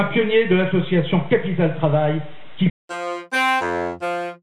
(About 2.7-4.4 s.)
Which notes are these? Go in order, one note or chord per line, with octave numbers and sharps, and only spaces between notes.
F3
C4
F2
F3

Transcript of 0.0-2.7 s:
pionnier de l'association Capital Travail qui